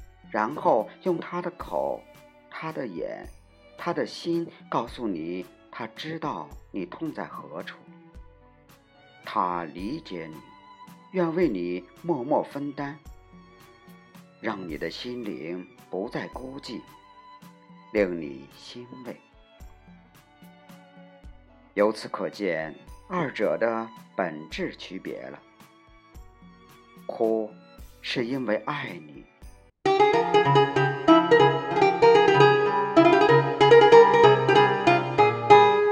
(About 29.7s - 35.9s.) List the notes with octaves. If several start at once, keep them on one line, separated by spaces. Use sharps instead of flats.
G4
G#4
F3 A#4
G#4
C#3
G#4
C#3 G4
F3 E4
A#4
C#3 G#4
F3
G#4
G4
F3 A#4
G#4
G4
C#3
G#4
G3
C#3 E4
F4
G4
G#4
C#3 A#4
C#3 G#4
A#4
G#4
G3 A#4
A#4
C3 G#4
G4
G3 G#4
C3 F4
A#2 G#4
G3 G#4